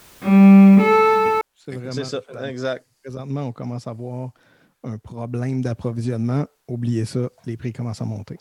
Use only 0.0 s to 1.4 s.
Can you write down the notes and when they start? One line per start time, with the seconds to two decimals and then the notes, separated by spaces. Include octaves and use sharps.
0.23 G3
0.81 A4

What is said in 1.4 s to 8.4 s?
C'est vraiment C'est ça, exact. Présentement, on commence à avoir un problème d'approvisionnement. Oubliez ça, les prix commencent à monter.